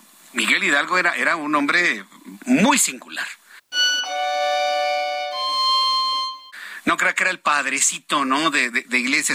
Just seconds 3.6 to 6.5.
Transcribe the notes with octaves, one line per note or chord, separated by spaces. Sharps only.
F#6
D5 F#5
C6